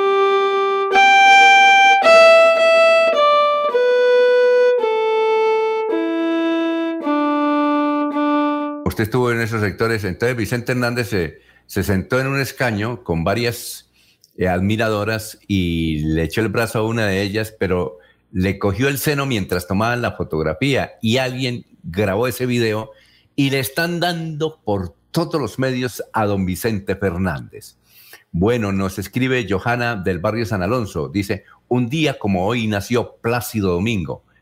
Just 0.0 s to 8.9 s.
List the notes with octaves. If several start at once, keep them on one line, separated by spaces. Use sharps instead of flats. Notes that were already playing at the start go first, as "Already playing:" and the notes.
Already playing: G4
G5
E5
E5
D5
B4
A4
E4
D4
D4